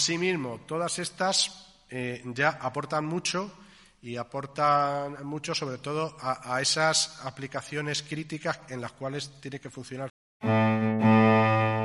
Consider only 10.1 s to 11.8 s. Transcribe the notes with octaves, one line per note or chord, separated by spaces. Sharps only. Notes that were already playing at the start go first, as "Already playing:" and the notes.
A2 A3
A2 A3